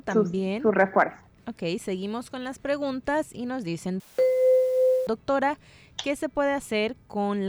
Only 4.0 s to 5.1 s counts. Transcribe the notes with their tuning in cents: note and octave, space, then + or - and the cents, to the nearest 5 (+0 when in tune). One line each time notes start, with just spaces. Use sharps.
C5 -35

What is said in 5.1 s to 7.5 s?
doctora, ¿qué se puede hacer con